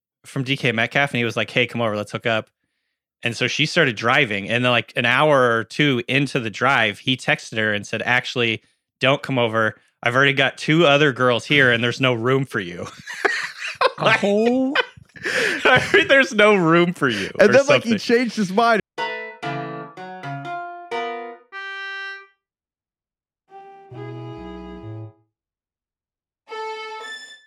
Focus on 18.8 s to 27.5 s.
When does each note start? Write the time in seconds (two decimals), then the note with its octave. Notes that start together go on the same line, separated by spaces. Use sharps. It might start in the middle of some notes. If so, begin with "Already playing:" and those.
18.98 A3 B4 E5 A#5
19.42 C#3 E3 A3 A#3
19.97 F#3
20.23 C#3
20.45 F4
20.91 B3 F4 A#4
21.52 G4
23.50 G4
23.91 B2 E4 G#4
24.37 B1
24.83 A2
26.49 A4
27.02 A6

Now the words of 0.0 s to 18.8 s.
from DK Metcalf, and he was like, "Hey, come over, let's hook up." And so she started driving, and then like an hour or two into the drive, he texted her and said, "Actually, don't come over. I've already got two other girls here, and there's no room for you. A whole there's no room for you." and then like he changed his mind.